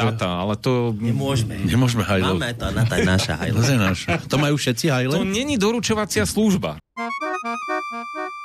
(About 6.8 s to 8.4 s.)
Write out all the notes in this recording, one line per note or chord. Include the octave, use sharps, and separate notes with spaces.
A#3 C6
C#6
D#4 F#4 D6
D#6
A#3 D6
D#6
D6
D#4 F#4
A#3
D#4 F#4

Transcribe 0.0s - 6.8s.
dáta, ale to... Nemôžeme. Nemôžeme hajlo. Máme to, na to je naša To hajla. je naše. To majú všetci hajle? To není doručovacia služba.